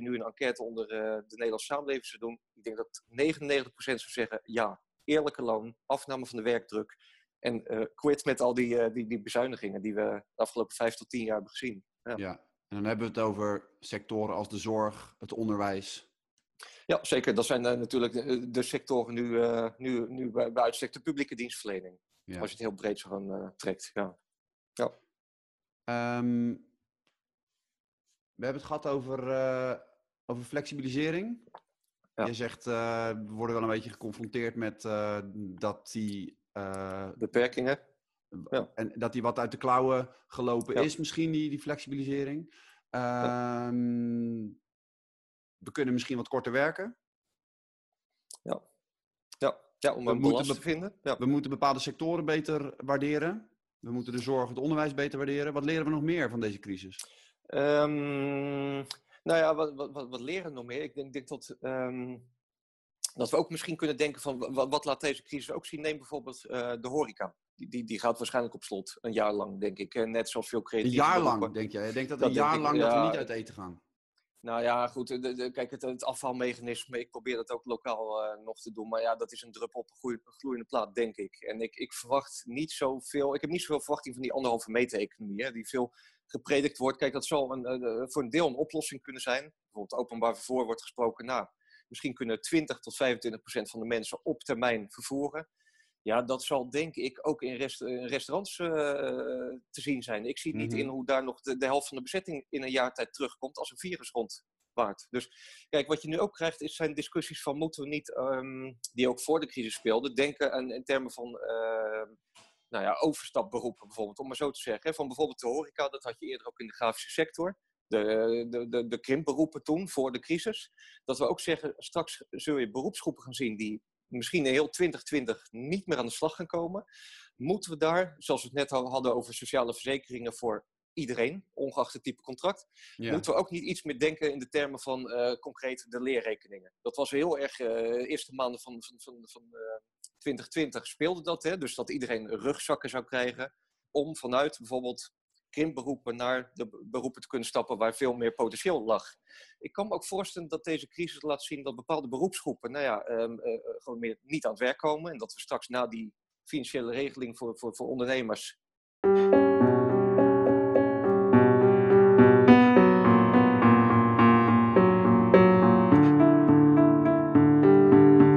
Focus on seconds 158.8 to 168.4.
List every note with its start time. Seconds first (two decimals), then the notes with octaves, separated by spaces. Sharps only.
159.04 G3
159.33 C#4
159.61 B2
159.89 G3
160.18 C#4
160.47 C#4
160.76 C#4
161.04 G3
161.33 B2
161.61 G3
161.90 G3
162.18 B2
162.48 B3
162.76 F#3
163.04 A#2
163.34 B3
163.62 A#2
163.90 A#2
164.19 A#2
164.48 A#2
164.76 F#3
165.05 A#2
165.34 F#3
165.62 A#2
165.92 D3
166.20 E4
166.48 D3
166.77 E4
167.05 E4
167.35 D3
167.63 G3
167.92 D3
168.20 D3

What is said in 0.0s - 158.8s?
nu een enquête onder uh, de Nederlandse samenleving zou doen, ik denk dat 99% zou zeggen ja, eerlijke loon, afname van de werkdruk en uh, quit met al die, die, die bezuinigingen die we de afgelopen vijf tot tien jaar hebben gezien. Ja. ja, en dan hebben we het over sectoren als de zorg, het onderwijs. Ja, zeker. Dat zijn natuurlijk de, de, sectoren nu, nu, nu bij, bij uitstek de publieke dienstverlening. Ja. Als je het heel breed zo gaan trekt. Ja. ja. Um, we hebben het gehad over, uh, over flexibilisering. Ja. Je zegt, uh, we worden wel een beetje geconfronteerd met uh, dat die... Beperkingen. Ja. En dat die wat uit de klauwen gelopen ja. is, misschien, die, die flexibilisering. Ehm, we kunnen misschien wat korter werken. Ja, ja. ja om een balans te vinden. Ja. We moeten bepaalde sectoren beter waarderen. We moeten de zorg, het onderwijs beter waarderen. Wat leren we nog meer van deze crisis? Um, nou ja, wat, wat, wat, leren we nog meer? Ik denk, denk dat, um, dat we ook misschien kunnen denken van wat, wat laat deze crisis ook zien? Neem bijvoorbeeld uh, de horeca. Die, die, die, gaat waarschijnlijk op slot, een jaar lang, denk ik. Net zoals veel creatieve Een jaar lang, denk jij? Je denkt dat, dat een jaar lang ik, dat ja, we niet uit eten gaan? Nou ja, goed. De, de, kijk, het, het, afvalmechanisme, ik probeer dat ook lokaal uh, nog te doen. Maar ja, dat is een druppel op een gloeiende, gloeiende plaat, denk ik. En ik, ik verwacht niet zoveel... Ik heb niet zoveel verwachting van die anderhalve meter economie. Die veel gepredikt wordt. Kijk, dat zal een, uh, voor een deel een oplossing kunnen zijn. Bijvoorbeeld openbaar vervoer wordt gesproken. Nou, misschien kunnen 20 tot 25 procent van de mensen op termijn vervoeren. Ja, dat zal denk ik ook in, rest, in restaurants uh, te zien zijn. Ik zie niet mm -hmm. in hoe daar nog de, de, helft van de bezetting in een jaar tijd terugkomt als een virus rondwaart. Dus kijk, wat je nu ook krijgt, is, zijn discussies van moeten we niet, um, die ook voor de crisis speelden, denken aan, in termen van uh, nou ja, overstapberoepen bijvoorbeeld, om maar zo te zeggen. Van bijvoorbeeld de horeca, dat had je eerder ook in de grafische sector. De, de, de, de krimpberoepen toen, voor de crisis. Dat we ook zeggen, straks zul je beroepsgroepen gaan zien die misschien in heel 2020 niet meer aan de slag gaan komen. Moeten we daar, zoals we het net hadden over sociale verzekeringen voor iedereen, ongeacht het type contract, ja. moeten we ook niet iets meer denken in de termen van uh, concreet de leerrekeningen. Dat was heel erg, uh, de eerste maanden van, van, van, van uh, 2020 speelde dat, hè? dus dat iedereen rugzakken zou krijgen om vanuit bijvoorbeeld krimpberoepen naar de beroepen te kunnen stappen waar veel meer potentieel lag. Ik kan me ook voorstellen dat deze crisis laat zien dat bepaalde beroepsgroepen nou ja, um, uh, gewoon meer niet aan het werk komen en dat we straks na die financiële regeling voor, voor, voor ondernemers